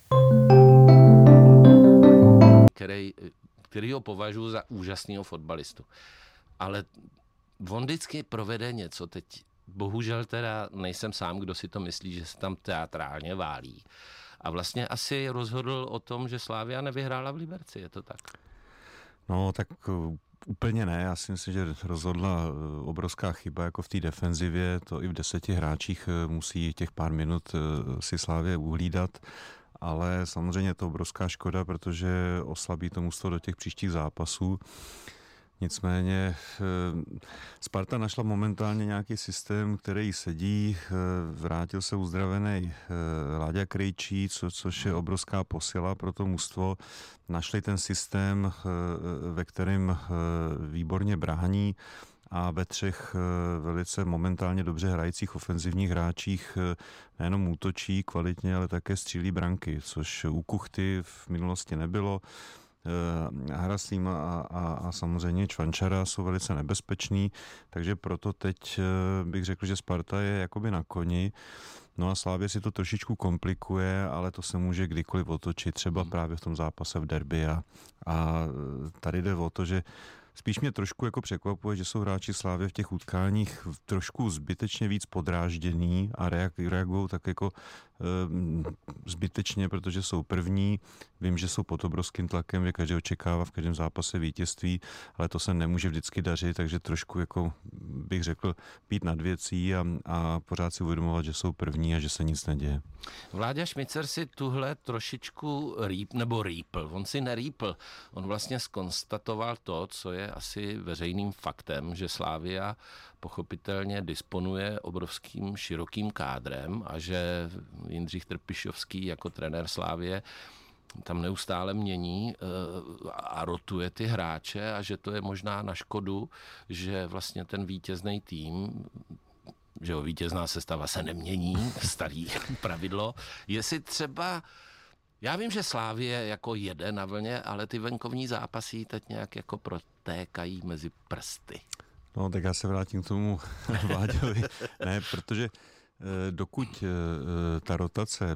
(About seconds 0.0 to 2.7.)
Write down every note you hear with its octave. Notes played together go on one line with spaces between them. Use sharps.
C3 C5 C6
A3
C3 G4 G5
C3
C3 E4 E5
A3
C3 D4 D5
C3
G3 C4 C5
G3
G3 D4 D5
A2
A2 E4 E5